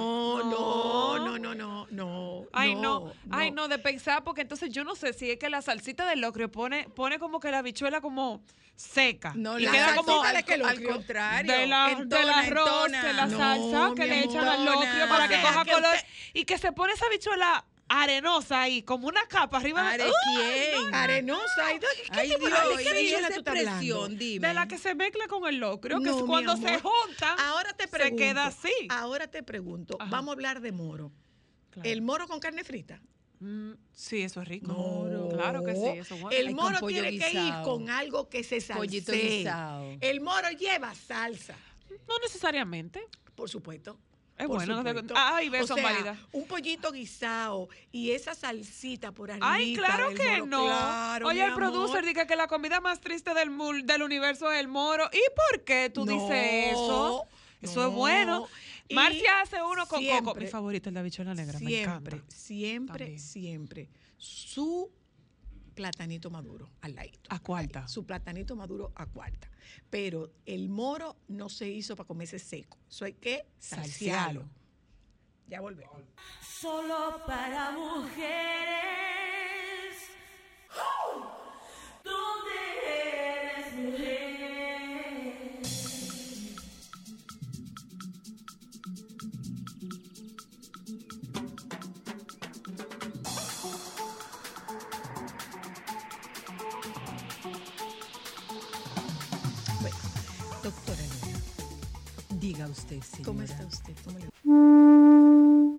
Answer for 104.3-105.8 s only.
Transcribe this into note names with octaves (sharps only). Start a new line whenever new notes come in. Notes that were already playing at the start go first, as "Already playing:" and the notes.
D4